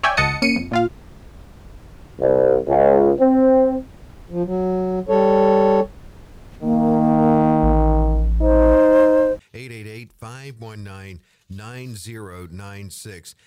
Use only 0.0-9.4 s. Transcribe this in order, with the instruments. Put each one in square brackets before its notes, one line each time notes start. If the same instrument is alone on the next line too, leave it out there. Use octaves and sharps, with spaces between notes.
[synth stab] C#5 D5 E5 G5 G#5
C#2 D#5 F#5 A5 D#6 C#7
A#3 C#4 C#7 D#7
F2
A#2 F4 F5
[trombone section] C2
C#2
C4
[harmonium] F3
F#3
G3 A4 C#5
[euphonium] D#3 [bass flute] A#3
[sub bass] A1
[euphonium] D#4 [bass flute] C5